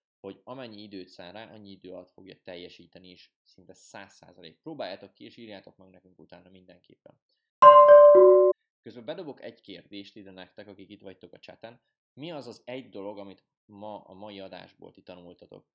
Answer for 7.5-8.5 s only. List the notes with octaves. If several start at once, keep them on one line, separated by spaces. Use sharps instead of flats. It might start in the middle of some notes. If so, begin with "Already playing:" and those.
D5 C6
D5
F#4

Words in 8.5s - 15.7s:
Közben bedobok egy kérdést ide nektek, akik itt vagytok a chaten. Mi az az egy dolog, amit ma a mai adásból ti tanultatok?